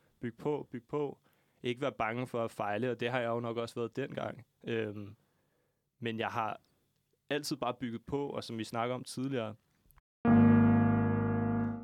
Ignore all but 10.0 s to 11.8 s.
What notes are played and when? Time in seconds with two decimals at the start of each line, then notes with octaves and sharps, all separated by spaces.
10.25 G#1 A#3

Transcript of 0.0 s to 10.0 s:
bygge på, bygge på. Ikke være bange for at fejle, og det har jeg jo nok også været dengang. Øhm, men jeg har altid bare bygget på, og som vi snakker om tidligere,